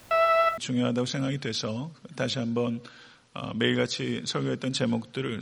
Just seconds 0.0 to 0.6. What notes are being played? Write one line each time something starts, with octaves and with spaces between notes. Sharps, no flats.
E5